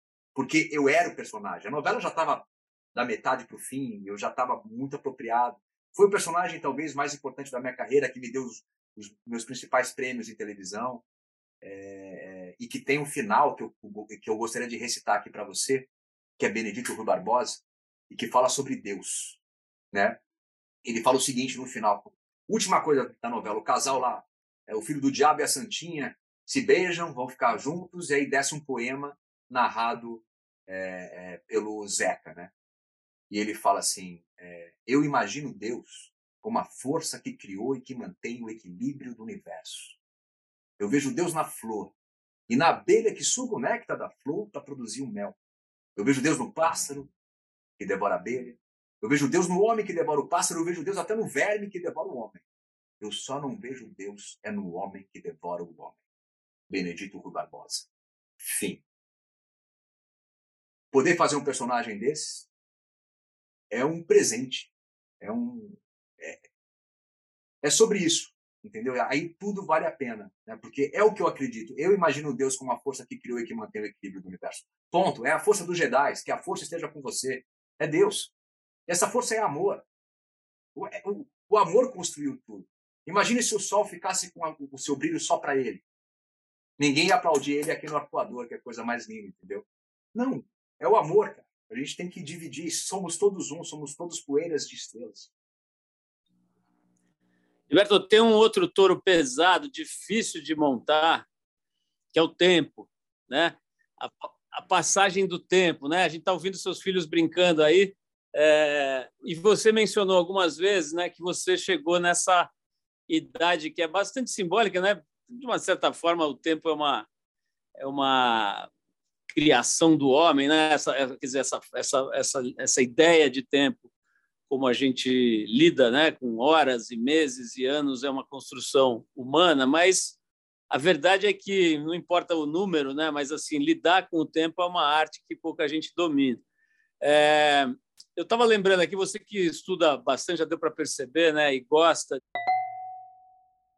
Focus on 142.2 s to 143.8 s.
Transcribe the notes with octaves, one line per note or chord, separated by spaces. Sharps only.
F5
F#5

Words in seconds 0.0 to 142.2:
Porque eu era o personagem. A novela já estava da metade para o fim, eu já estava muito apropriado. Foi o personagem talvez mais importante da minha carreira que me deu os, os meus principais prêmios em televisão, é, e que tem um final que eu, que eu gostaria de recitar aqui para você, que é Benedito Rui Barbosa, e que fala sobre Deus. Né? Ele fala o seguinte no final, última coisa da novela, o casal lá, é, o filho do diabo e a santinha, se beijam, vão ficar juntos, e aí desce um poema narrado é, é, pelo Zeca, né? E ele fala assim: é, Eu imagino Deus como a força que criou e que mantém o equilíbrio do universo. Eu vejo Deus na flor e na abelha que suga o néctar da flor para produzir o mel. Eu vejo Deus no pássaro que devora a abelha. Eu vejo Deus no homem que devora o pássaro. Eu vejo Deus até no verme que devora o homem. Eu só não vejo Deus é no homem que devora o homem. Benedito Rui Barbosa. Fim. Poder fazer um personagem desse é um presente. É um. É, é sobre isso. Entendeu? Aí tudo vale a pena. Né? Porque é o que eu acredito. Eu imagino Deus como a força que criou e que mantém o equilíbrio do universo. Ponto. É a força dos Jedi. Que a força esteja com você. É Deus. Essa força é amor. O, é, o, o amor construiu tudo. Imagine se o sol ficasse com a, o seu brilho só para ele. Ninguém ia aplaudir ele aqui no arcoador, que é a coisa mais linda, entendeu? Não. É o amor, cara. A gente tem que dividir. Somos todos um, somos todos poeiras de estrelas. Gilberto, tem um outro touro pesado, difícil de montar, que é o tempo, né? A, a passagem do tempo, né? A gente está ouvindo seus filhos brincando aí, é, e você mencionou algumas vezes, né, que você chegou nessa idade que é bastante simbólica, né? De uma certa forma, o tempo é uma é uma criação do homem, né? Essa, quer dizer, essa, essa, essa, essa ideia de tempo como a gente lida né, com horas e meses e anos é uma construção humana, mas a verdade é que não importa o número, né, mas assim lidar com o tempo é uma arte que pouca gente domina. É, eu estava lembrando aqui, você que estuda bastante, já deu para perceber, né, e gosta